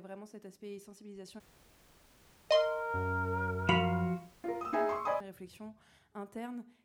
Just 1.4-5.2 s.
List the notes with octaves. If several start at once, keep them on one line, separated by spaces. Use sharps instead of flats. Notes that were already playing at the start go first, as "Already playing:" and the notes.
A#4 D#5 C6
F#2
F3 F#4 F5 B5
F4 A#4
D#6 E6
D#4 E4 G#4 E5 G#5
C6 C#6
D5 D#5 G#5 B5 D#6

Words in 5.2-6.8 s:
et réflexion interne